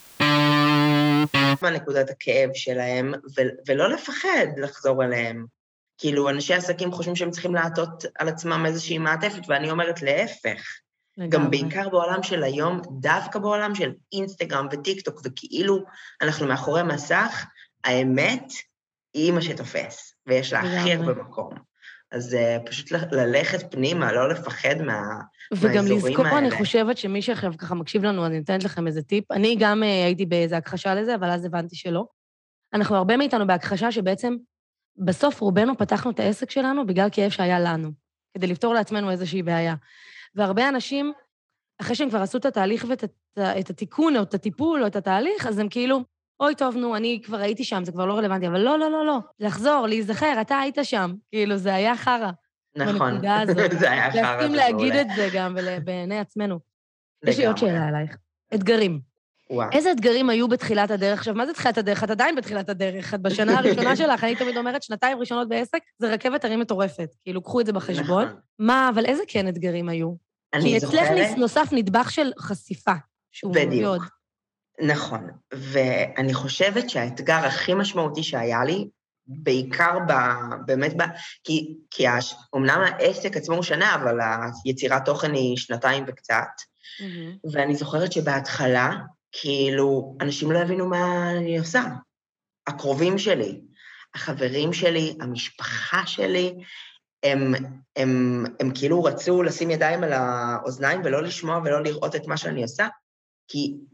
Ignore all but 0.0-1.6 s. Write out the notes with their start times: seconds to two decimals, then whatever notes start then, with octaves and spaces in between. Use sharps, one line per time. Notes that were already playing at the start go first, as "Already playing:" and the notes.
0.21 D3
1.35 C#3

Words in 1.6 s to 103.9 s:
מה נקודת הכאב שלהם, ו- ולא לפחד לחזור אליהם. כאילו, אנשי עסקים חושבים שהם צריכים לעטות על עצמם איזושהי מעטפת, ואני אומרת להפך. גם לגמרי. בעיקר בעולם של היום, דווקא בעולם של אינסטגרם וטיק טוק, וכאילו אנחנו מאחורי מסך, האמת היא מה שתופס, ויש לה הכי. הרבה מקום. אז uh, פשוט ללכת פנימה, לא לפחד מה, וגם מהאזורים לזכור, האלה. אני חושבת שמי שעכשיו ככה מקשיב לנו, אני נותנת לכם איזה טיפ. אני גם uh, הייתי באיזה הכחשה לזה, אבל אז הבנתי שלא. אנחנו הרבה מאיתנו בהכחשה שבעצם בסוף רובנו פתחנו את העסק שלנו בגלל כאב שהיה לנו, כדי לפתור לעצמנו איזושהי בעיה. והרבה אנשים, אחרי שהם כבר עשו את התהליך ואת את התיקון, או את הטיפול, או את התהליך, אז הם כאילו, אוי, טוב, נו, אני כבר הייתי שם, זה כבר לא רלוונטי, אבל לא, לא, לא, לא. לחזור, להיזכר, אתה היית שם. כאילו, זה היה חרא. נכון, זה היה חרא. להסכים להגיד את זה גם, בעיני עצמנו. יש לי עוד שאלה עלייך. אתגרים. וואו. איזה אתגרים היו בתחילת הדרך? עכשיו, מה זה תחילת הדרך? את עדיין בתחילת הדרך. את בשנה הראשונה שלך, אני תמיד אומרת, שנתיים ראשונות בעסק, זה רכבת הרים מטורפת. כאילו, קחו את זה בחשבון. נכון. מה, אבל איזה כן אתגרים היו? אני זוכרת... כי אצלך נוסף נדבך של חשיפה, שהוא בדיוק. נכון, ואני חושבת שהאתגר הכי משמעותי שהיה לי, בעיקר ב... באמת ב... כי, כי הש... אומנם העסק עצמו הוא שנה, אבל היצירת תוכן היא שנתיים וקצת, mm-hmm. ואני זוכרת שבהתחלה, כאילו, אנשים לא הבינו מה אני עושה. הקרובים שלי, החברים שלי, המשפחה שלי, הם, הם, הם כאילו רצו לשים ידיים על האוזניים ולא לשמוע ולא לראות את מה שאני עושה, כי